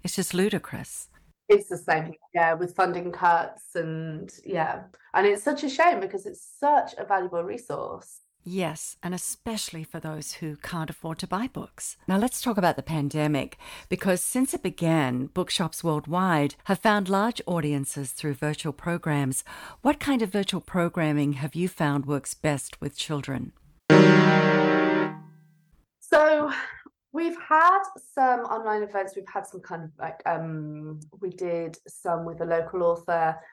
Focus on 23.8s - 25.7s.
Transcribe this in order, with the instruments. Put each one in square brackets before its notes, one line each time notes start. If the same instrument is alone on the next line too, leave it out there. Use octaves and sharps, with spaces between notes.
[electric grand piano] D#3 F#3 G3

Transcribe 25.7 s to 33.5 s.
So We've had some online events. We've had some kind of like um, we did some with a local author